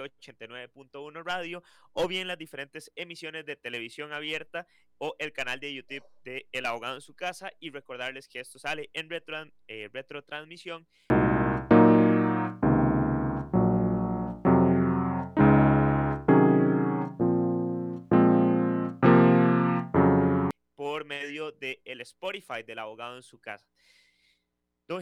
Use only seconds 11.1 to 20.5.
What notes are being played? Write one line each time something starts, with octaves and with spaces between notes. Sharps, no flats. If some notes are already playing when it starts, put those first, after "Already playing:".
Already playing: C2 A#2 G#3 D#4 F#4
A#2 F#3 A#3 D#4
C#2 C3 D#3 A#3
A#1 A#2 F#3
F2 C3 F#3
C#2 C#3 G#3 D#4
C3 D#3 F#3 C#4 G#4
A#2 F3 C4
A#2 F3 G#3 C4
C3 F3 A#3
F2 C#3 F#3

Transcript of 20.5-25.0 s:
por medio del el Spotify del Abogado en su casa. Don